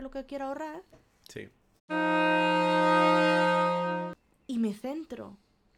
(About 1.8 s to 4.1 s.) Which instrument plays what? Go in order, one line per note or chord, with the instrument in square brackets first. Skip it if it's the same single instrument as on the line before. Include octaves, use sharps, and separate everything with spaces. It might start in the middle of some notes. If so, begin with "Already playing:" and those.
[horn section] F3 D#4